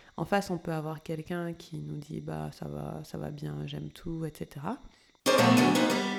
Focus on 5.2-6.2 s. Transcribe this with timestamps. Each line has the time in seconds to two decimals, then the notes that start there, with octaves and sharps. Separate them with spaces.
5.26 C#4 G#4 A#4 C5 D5
5.38 A#2 F3 A3 B3
5.57 D2 D3 F#3
5.75 A#3 D#4 B4 C5
5.90 G3 B3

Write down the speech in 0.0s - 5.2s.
En face, on peut avoir quelqu'un qui nous dit Bah, ça va, ça va bien, j'aime tout, etc.